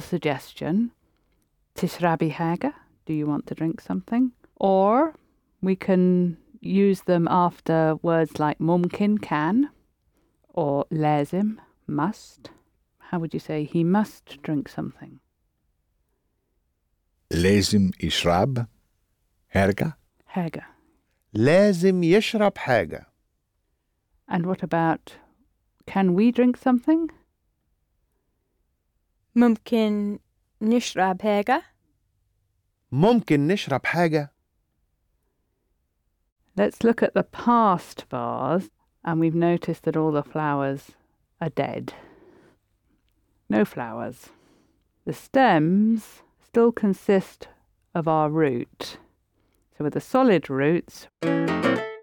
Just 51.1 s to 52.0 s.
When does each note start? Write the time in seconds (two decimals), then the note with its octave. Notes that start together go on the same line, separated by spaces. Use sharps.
51.23 E3 C#4
51.48 F2 A3 D#4 G4
51.63 A#2 F#3 A#3 C4 E4
51.76 A4 E5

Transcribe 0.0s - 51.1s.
suggestion, tishrabi haga, do you want to drink something? Or we can use them after words like mumkin, can, or lazim, must. How would you say he must drink something? Lezim Ishrab. Herga. Haga. لازم يشرب حاجة And what about can we drink something? ممكن نشرب حاجة ممكن نشرب حاجة Let's look at the past vase, and we've noticed that all the flowers are dead. No flowers. The stems still consist of our root. So, with the solid roots,